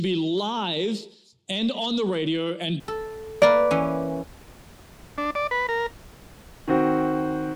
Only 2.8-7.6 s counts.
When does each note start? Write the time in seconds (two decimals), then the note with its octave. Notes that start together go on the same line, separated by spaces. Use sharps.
2.88 A4
3.42 A#3 A#4 B4 D5
3.71 E3 C#4
5.18 D4
5.35 D5
5.51 B4
5.69 A#4
6.68 D#3 C4 F#4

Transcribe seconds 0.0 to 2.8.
to be live and on the radio and